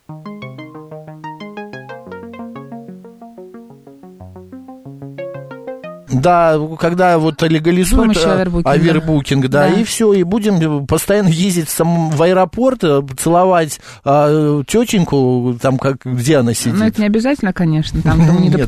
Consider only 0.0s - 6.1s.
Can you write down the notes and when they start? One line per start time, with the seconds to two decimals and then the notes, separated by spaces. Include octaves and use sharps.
0.09 D#3
0.26 G#3 C6
0.42 C3 C#6
0.58 D#3 C6
0.75 D#3
0.91 D#3
1.08 D#3
1.24 D#3 A#5
1.40 G#3 C6
1.57 G#3 G#5
1.73 C3 G#5
1.89 A#3 C5
2.07 F#2 A#4
2.23 A#3
2.33 C5
2.39 A#3
2.55 C#3 C#5
2.72 A#3
2.88 F#3
3.04 A#3
3.22 A#3
3.38 F#3
3.54 A#3
3.70 C#3
3.87 C#3
4.03 F#3
4.20 F#2
4.36 F#3
4.52 C4
4.68 C4
4.86 C#3
5.02 C#3
5.18 F3 C#5
5.34 C#3 C5
5.51 C4 A#4
5.67 C4 C5
5.84 F3 D#5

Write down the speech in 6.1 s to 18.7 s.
Да, когда вот легализуют э, овербукинга. овербукинг, да, Да. и все, и будем постоянно ездить в, сам, в аэропорт, э, целовать а, тетеньку, там, как, где она сидит. Ну, это не обязательно, конечно, там, там не до Нет.